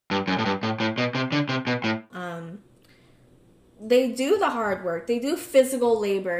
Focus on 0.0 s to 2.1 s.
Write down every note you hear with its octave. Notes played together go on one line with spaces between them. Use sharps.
G2
F#2
A2
G2
A2
A2
B2
C3
D3
C3
B2
A2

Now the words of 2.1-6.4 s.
um they do the hard work. They do physical labor,